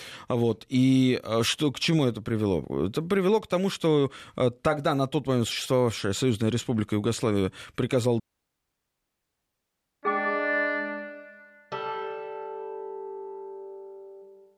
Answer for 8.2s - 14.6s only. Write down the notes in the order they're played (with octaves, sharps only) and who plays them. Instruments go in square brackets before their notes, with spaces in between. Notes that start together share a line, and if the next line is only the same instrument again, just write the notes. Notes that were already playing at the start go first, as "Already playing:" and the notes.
[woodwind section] G#3 D5 [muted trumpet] D4 [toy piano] G#4 G5 D6
[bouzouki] G3 A4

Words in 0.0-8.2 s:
Вот. И э, что, к чему это привело? Это привело к тому, что э, тогда, на тот момент существовавшая Союзная Республика Югославия приказала